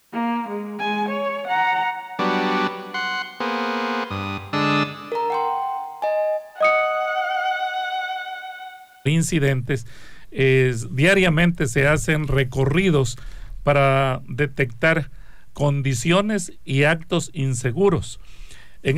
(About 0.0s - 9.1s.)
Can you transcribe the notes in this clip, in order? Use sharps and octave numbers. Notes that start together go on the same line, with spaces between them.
A#3
G#3
G#3 G#5
C#5
F#5 A#5
F#3 G3 B3 D4
F#5 C6
A#3 B3 G#4 C5
G2 D#6
D3 G#3 D4 A5 D#6 E6
A#4 A#5
F#5 G5 C6
D#5 G#5
D#5 F#5 D#6 C#7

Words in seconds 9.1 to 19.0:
incidentes, es- diariamente se hacen recorridos para detectar condiciones y actos inseguros. En